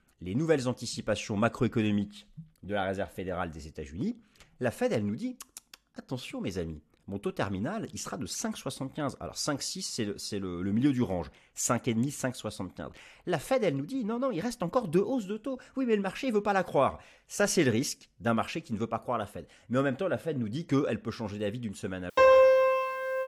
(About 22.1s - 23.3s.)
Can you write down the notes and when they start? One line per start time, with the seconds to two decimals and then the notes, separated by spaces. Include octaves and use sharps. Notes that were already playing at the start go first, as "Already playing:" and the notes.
22.17 C5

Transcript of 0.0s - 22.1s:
les nouvelles anticipations macroéconomiques de la Réserve fédérale des États-Unis. La Fed, elle nous dit, attention mes amis, mon taux terminal, il sera de 5,75. Alors 5,6, c'est le, le, milieu du range. 5,5, 5,75. La Fed, elle nous dit, non, non, il reste encore deux hausses de taux. Oui, mais le marché, il veut pas la croire. Ça, c'est le risque d'un marché qui ne veut pas croire la Fed. Mais en même temps, la Fed nous dit qu'elle peut changer d'avis d'une semaine à